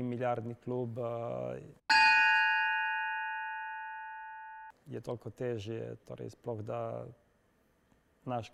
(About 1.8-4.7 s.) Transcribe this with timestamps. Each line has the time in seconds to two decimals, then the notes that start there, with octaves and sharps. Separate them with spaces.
1.90 A5 F#6 G#6 A#6 D#7 F7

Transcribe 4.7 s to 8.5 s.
je toliko težje, torej sploh da naš